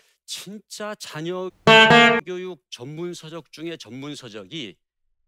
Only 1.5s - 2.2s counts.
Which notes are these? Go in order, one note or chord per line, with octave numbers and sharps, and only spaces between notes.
A3
A#3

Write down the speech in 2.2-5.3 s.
교육 전문 서적 중에 전문 서적이